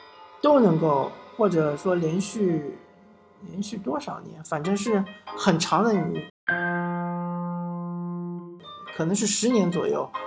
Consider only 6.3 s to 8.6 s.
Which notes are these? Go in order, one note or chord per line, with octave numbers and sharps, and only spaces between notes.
F3 F5 G6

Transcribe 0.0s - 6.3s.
都能够，或者说连续连续多少年，反正是很长的，